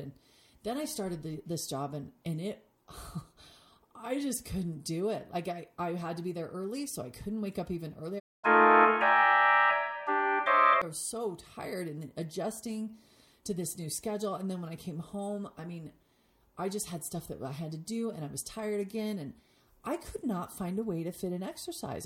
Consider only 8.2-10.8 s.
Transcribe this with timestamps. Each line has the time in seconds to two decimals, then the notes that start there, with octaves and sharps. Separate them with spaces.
8.45 A3 D#4 F4 A4 A#4 G#5
9.01 D5 E5 G5 G#5 A#5
10.07 D4 G4
10.46 C5 C#5 D#5 E5 C6 D6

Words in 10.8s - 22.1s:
I was so tired and adjusting to this new schedule. And then when I came home, I mean, I just had stuff that I had to do and I was tired again. And I could not find a way to fit in exercise.